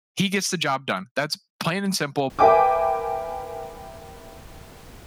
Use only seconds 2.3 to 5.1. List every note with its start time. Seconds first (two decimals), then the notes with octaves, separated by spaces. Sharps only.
2.39 A#4 B4 E5 G5 G#5 D6